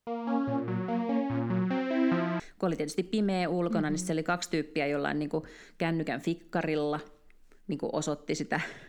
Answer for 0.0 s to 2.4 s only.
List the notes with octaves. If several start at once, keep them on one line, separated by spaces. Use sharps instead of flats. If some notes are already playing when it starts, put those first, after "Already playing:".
A#3
C#4
A#2
F#3
A#3
C#4
A#2
F#3
C4
E4
F3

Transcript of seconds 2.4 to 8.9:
kun oli tietysti pimeä ulkona, mm-hmm. niin siellä oli kaksi tyyppiä jollain niinku kännykän fikkarilla niinku osoitti sitä